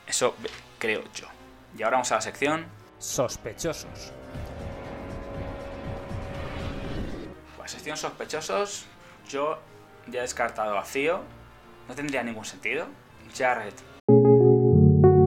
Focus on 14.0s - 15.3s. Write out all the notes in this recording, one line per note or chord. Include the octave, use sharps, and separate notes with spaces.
B2 A3 C#4 G#4
G#4
F#4
F#2 D3 F#3 A3
F#4